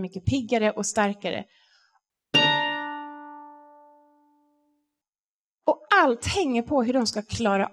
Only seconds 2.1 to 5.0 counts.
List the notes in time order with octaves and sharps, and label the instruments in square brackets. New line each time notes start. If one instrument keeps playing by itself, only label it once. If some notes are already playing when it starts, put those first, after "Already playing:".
[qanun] D4 A#5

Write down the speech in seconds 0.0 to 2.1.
mycket piggare och starkare.